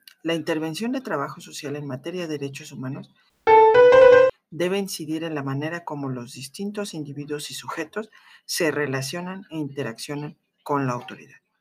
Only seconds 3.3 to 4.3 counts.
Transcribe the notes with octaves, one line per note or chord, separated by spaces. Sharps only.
A4
B4
C5
B4
C5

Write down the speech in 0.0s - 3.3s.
la intervención de trabajo social en materia de derechos humanos